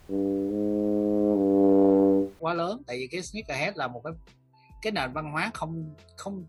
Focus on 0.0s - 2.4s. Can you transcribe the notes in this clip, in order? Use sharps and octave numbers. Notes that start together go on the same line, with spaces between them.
G2
G#2
G2